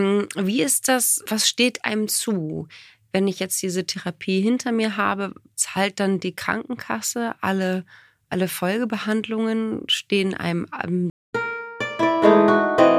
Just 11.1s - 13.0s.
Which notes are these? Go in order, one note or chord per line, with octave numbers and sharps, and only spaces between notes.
A#4
D5
E4 D5
E3 G#3 A3 D#4
F#4
E3 C4 D#5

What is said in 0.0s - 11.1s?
mm, wie ist das, was steht einem zu? Wenn ich jetzt diese Therapie hinter mir habe, zahlt dann die Krankenkasse alle, alle Folgebehandlungen? Stehen einem